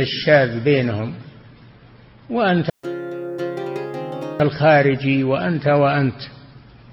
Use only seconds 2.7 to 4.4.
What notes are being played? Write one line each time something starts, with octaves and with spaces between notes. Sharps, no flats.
C#3 F3 F4
C#3
C#3 F3 F4
G3 G4
C#3
G#3 G#4
D#3 C4
C#4
G#3 D#4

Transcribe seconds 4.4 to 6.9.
الخارجي وأنت وأنت.